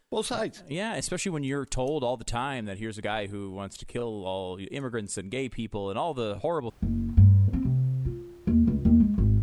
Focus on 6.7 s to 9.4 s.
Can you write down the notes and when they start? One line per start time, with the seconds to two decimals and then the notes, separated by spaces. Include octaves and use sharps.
6.82 F#1
7.17 G2
7.53 C4
7.65 C3
8.05 F4
8.47 D#2
8.67 C#2
8.85 D#2
9.00 G#3
9.18 G#1